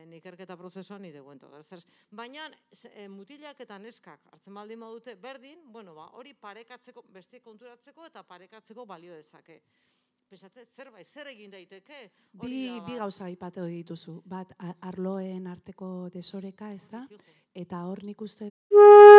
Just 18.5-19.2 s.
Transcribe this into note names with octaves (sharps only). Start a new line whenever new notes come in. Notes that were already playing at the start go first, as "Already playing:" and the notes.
G#4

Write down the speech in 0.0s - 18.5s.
ikerketa prozesuan nire guento. Baina e, mutilak eta neskak hartzen baldin badute berdin, bueno, ba, hori parekatzeko, beste konturatzeko eta parekatzeko balio dezake pentsatze zerbait zer egin daiteke? Bi bi gauza aipatu dituzu. Bat arloen arteko desoreka ez da? Eta hor nik uste